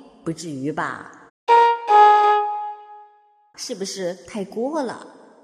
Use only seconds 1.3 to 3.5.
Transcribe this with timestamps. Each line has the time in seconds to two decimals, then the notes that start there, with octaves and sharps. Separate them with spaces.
1.49 A#4
1.91 G#4